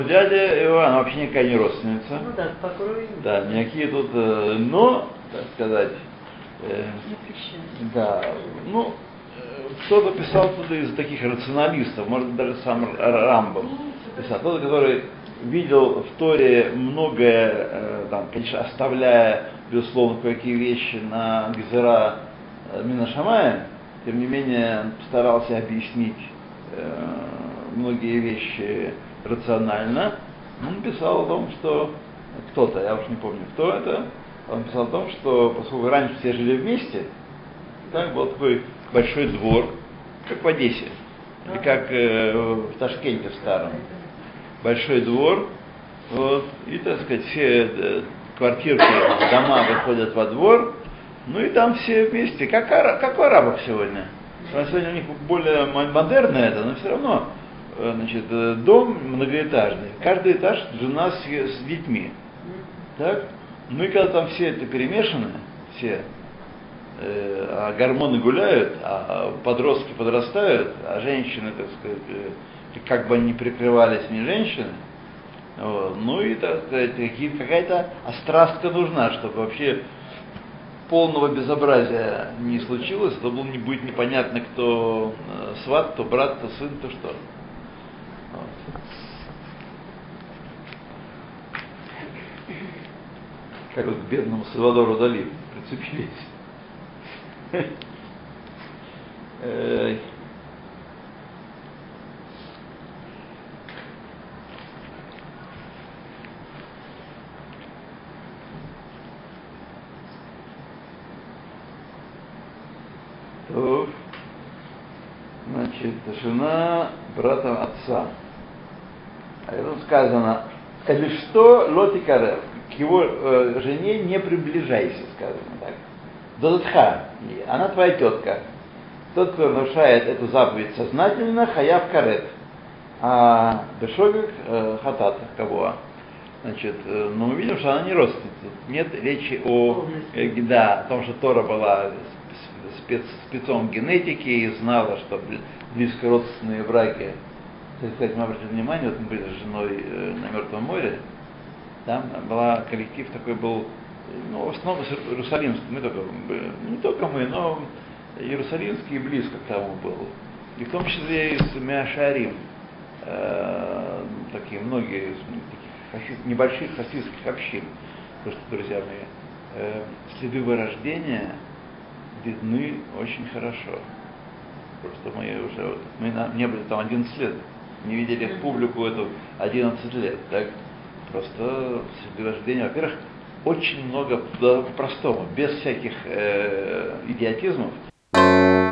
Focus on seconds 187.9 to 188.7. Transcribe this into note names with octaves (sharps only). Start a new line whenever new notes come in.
F#2 A3 C#4 C5